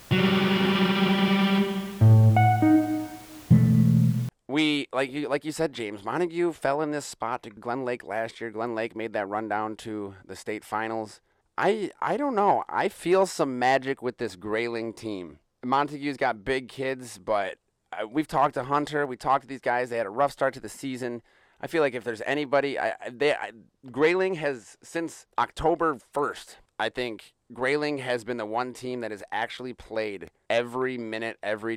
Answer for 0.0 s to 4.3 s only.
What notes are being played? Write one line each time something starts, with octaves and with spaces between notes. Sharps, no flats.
F#3 G3
A2
F#5
D#4
B2 E3 G#3 A3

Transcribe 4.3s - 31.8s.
We like you like you said, James Montague fell in this spot to Glen Lake last year. Glen Lake made that run down to the state finals. I I don't know. I feel some magic with this Grayling team. Montague's got big kids, but we've talked to Hunter. We talked to these guys. They had a rough start to the season. I feel like if there's anybody, I, they I, Grayling has since October 1st. I think Grayling has been the one team that has actually played every minute, every